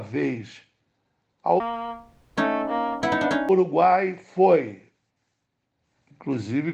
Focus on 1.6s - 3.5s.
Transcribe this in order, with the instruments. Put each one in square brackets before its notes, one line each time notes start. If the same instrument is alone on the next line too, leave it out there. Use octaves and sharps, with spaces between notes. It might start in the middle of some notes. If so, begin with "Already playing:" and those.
Already playing: [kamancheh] A#3
[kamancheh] A3 [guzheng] C#4 D#4
[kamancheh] A#3
[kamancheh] B3 [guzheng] E4
[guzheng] D#4
D4
C#4 D#4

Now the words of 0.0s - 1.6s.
vez, ao